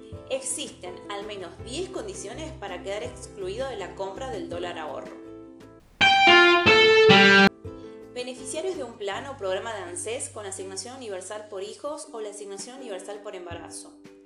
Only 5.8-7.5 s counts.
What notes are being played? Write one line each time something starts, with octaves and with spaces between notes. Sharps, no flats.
G5
F4
A4
G3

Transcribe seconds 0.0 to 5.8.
existen al menos 10 condiciones para quedar excluido de la compra del dólar ahorro.